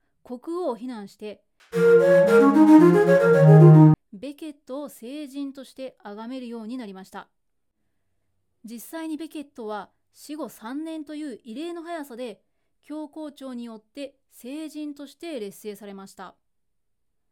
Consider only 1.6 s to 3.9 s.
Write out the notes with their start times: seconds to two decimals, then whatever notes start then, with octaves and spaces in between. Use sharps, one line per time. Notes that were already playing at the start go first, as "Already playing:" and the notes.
1.74 F3 A#4
2.00 C#5
2.27 G#3 A#4
2.40 C#4
2.54 D#4
2.67 D#4
2.80 F3 F4
2.93 G#4
3.07 C#5
3.20 A#4
3.33 D#3 C#5
3.47 G#4
3.60 F4
3.74 D#4